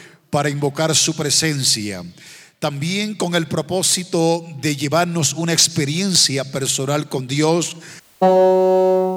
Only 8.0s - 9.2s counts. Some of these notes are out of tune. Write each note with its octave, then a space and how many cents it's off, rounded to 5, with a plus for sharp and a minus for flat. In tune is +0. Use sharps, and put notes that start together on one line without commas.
F#3 +10